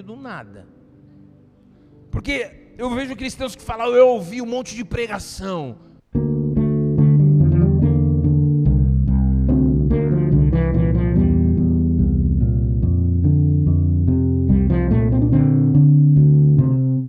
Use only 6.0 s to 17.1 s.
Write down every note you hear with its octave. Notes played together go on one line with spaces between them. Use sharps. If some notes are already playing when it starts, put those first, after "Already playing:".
D2 A#3
D2 A3
D3 A3
G3
E2 F3
F3
G3
D3 A#3
D3
C2
C2
D2 C4
D2 A#3
F3
C2 D3
E3
A#2 E3
F3
E2 G3
E2
C2
A#2
F2
D3
F2
C3
C2 G3
F3
A#2 A3
C4
D4
D3 C4
D3
D2
C3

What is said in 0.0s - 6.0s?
do nada? Porque eu vejo cristãos que falam, eu ouvi um monte de pregação.